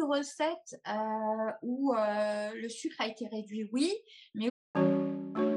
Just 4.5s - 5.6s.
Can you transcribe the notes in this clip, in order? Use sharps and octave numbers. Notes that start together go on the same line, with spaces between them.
E3 G3 C#4 F#4 C#5
A3 D4 F#4 C#5